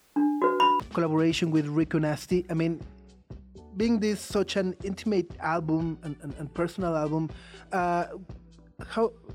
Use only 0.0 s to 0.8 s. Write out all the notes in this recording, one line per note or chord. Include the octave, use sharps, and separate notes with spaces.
D4
F#4 B4
B5